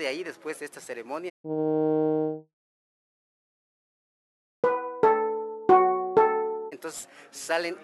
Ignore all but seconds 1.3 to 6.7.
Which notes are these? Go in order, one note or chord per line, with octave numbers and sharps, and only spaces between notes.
D#3
B4
A4
F#4
A4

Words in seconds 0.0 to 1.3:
de ahí, después de esta ceremonia,